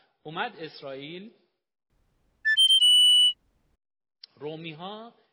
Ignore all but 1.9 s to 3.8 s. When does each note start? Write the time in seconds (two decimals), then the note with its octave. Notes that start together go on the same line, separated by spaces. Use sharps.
2.45 A6
2.57 G7
2.69 G7
2.81 F#7